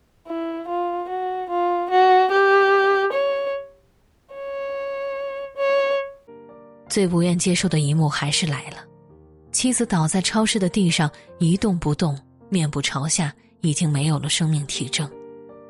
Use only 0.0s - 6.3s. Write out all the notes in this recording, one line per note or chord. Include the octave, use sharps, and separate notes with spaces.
E4
F4
F#4
F4
F#4
G4
C#5
C#5
C#5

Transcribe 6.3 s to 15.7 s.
最不愿接受的一幕还是来了，妻子倒在超市的地上一动不动，面部朝下，已经没有了生命体征。